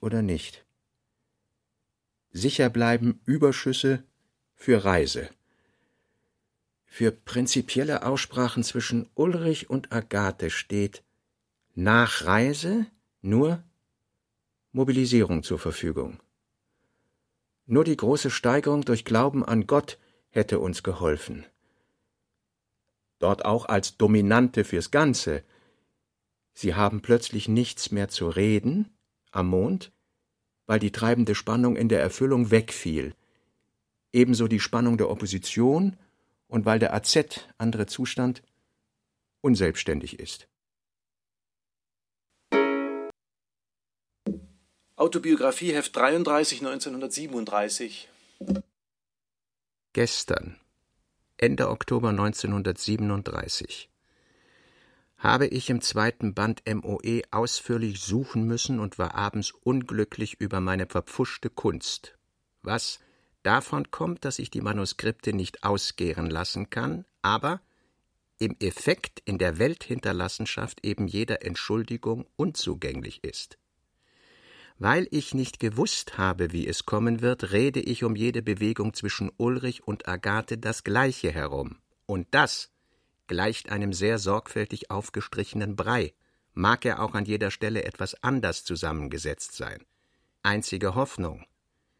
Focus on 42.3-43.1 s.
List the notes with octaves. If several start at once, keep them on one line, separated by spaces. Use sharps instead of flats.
C#4 E4 G#4 A#4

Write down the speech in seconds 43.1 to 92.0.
Autobiografie Heft 33 1937 Gestern, Ende Oktober 1937, habe ich im zweiten Band MOE ausführlich suchen müssen und war abends unglücklich über meine verpfuschte Kunst, was davon kommt, dass ich die Manuskripte nicht ausgären lassen kann, aber im Effekt in der Welthinterlassenschaft eben jeder Entschuldigung unzugänglich ist. Weil ich nicht gewusst habe, wie es kommen wird, rede ich um jede Bewegung zwischen Ulrich und Agathe das Gleiche herum. Und das gleicht einem sehr sorgfältig aufgestrichenen Brei, mag er auch an jeder Stelle etwas anders zusammengesetzt sein. Einzige Hoffnung,